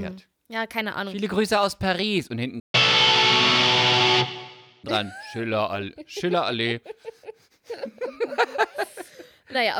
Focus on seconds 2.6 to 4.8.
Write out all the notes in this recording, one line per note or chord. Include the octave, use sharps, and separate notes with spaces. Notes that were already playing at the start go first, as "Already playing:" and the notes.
B2 A4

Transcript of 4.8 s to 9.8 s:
dran Schillerallee. Schillerallee. Naja,